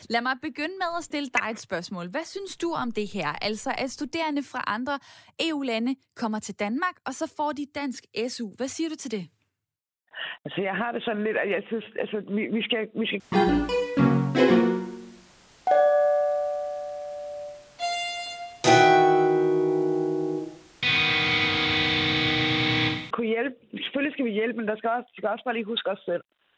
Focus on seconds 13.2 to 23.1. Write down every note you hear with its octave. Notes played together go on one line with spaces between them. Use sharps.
F#3 G3 F4 G#4 G5
A1 D4
B4
C#3 F#3 A#3 C#4
C4 E4 F#4 G#4 B4 C5
F#3 A#3 F4 F#4
D5 F#5
F5
D#3 E3 F#4 E5 G5
D#3 B3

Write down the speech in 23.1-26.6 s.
kunne hjælpe. Selvfølgelig skal vi hjælpe, men der skal også, skal også bare lige huske os selv.